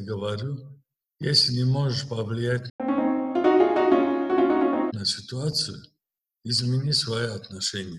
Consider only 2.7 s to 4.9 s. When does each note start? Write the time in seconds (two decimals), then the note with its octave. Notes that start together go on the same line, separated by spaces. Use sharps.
2.80 C4
2.88 C#4
2.98 C4 D#4
3.35 F4
3.44 D#4 F#4
3.60 F4 G#4
3.76 D#4 F#4
3.92 C#4 F4
4.30 F#4
4.38 C#4 F4
4.50 D#4 F#4
4.61 C#4 F4
4.73 C4 D#4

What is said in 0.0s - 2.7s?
говорю, если не можешь повлиять